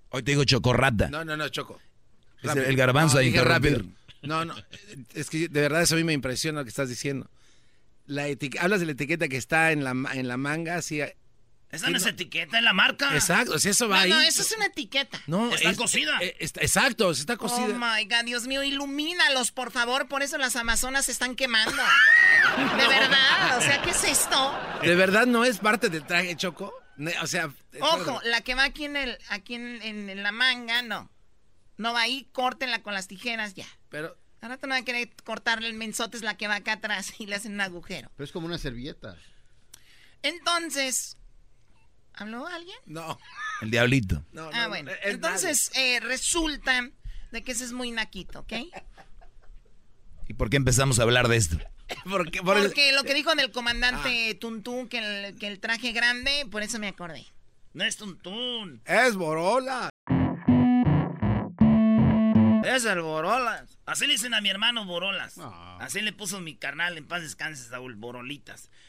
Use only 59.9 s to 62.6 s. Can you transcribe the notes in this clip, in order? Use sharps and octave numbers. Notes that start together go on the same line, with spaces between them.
F#1 F2 C3
A1 G2 D3 B3
G1 F2 D3
A#1 G#2
E1 D2 D3 A3
F#1 E2 C3
G#2 A3